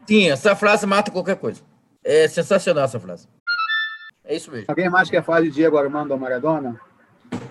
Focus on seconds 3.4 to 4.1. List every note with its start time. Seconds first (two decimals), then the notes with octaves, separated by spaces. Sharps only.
3.47 F6
3.58 E6
3.68 A6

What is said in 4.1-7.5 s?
É isso mesmo. Alguém mais quer falar de Diego Armando Maradona?